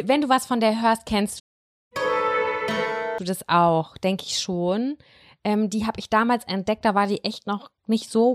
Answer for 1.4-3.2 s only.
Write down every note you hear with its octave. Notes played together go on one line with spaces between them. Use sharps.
D#4 A4 B4 C#5
A3 A#4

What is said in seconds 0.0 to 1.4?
wenn du was von der hörst, kennst